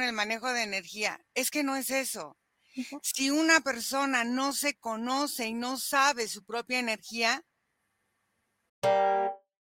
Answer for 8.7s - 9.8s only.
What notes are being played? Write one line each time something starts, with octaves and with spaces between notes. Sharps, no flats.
G3 A#3